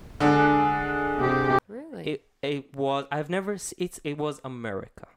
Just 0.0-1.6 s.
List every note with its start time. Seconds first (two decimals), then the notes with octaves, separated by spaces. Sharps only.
0.20 D3 G#3 D4 G#4
1.19 C3 G4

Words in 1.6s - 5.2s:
Really? It it was I've never it's it was America.